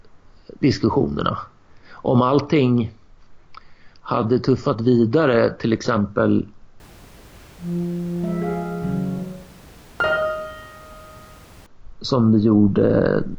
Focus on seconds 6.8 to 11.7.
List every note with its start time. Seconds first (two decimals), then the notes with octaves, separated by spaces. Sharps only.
7.59 F3
8.23 G#3 E5
8.42 G#4 F5
8.82 C#3 E3 F#3
10.00 D#5 F6